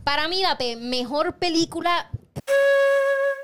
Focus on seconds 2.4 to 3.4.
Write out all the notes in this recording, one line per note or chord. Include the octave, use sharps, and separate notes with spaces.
C#5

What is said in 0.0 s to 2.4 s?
Para mí, la pe- mejor película